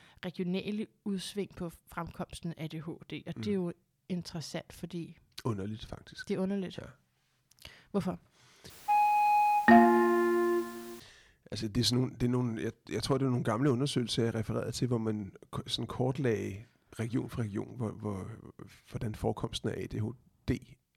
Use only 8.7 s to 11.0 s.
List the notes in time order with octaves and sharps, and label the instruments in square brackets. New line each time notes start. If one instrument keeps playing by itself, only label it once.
[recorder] G#5
[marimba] A#3 F5 [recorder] F4